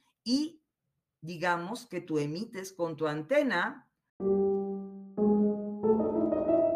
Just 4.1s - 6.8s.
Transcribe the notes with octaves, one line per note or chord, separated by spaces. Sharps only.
G3 G4
G#3 G#4
A3 A4
D#4 D#5
E4 E5
D#4 D#5
E4 E5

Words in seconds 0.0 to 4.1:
Y digamos que tú emites con tu antena